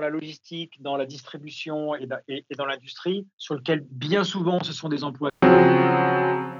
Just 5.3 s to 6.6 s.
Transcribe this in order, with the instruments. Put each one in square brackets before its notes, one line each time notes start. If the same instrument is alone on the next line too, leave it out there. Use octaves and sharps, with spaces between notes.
[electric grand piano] C#3 F3 F#3 C4 G#4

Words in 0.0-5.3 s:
la logistique, dans la distribution et, et dans l'industrie, sur lequel bien souvent ce sont des emplois